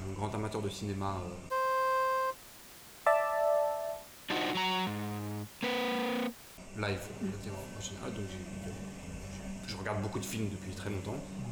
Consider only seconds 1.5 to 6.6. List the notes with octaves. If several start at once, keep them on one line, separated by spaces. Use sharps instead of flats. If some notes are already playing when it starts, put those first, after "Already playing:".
C5
D5 E5 A5
D4 D#4 F4 F#4 C5 D#5
F#3 A#5
G#2
A#3 C4 B4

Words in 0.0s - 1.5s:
grand amateur de cinéma euh,